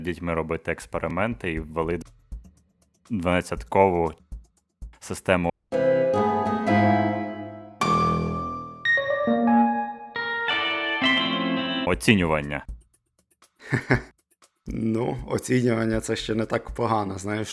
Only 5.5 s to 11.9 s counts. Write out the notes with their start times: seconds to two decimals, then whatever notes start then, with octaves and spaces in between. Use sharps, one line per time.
5.72 C3 E3
6.13 A3 B3 G#4
6.45 A3 D#5
6.67 G#2 E4 F4 E5
7.81 E1 D6
8.85 A#6
8.97 C#5
9.10 D5
9.27 A#3
9.47 G#5
10.16 A#4
10.48 E4 A4 D5 F#5 A5
11.02 C4 E5 C6
11.17 F3 A3 C4 C#4 E4
11.57 C4 E4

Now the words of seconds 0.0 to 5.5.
дітьми робити експерименти і ввели 12-кову систему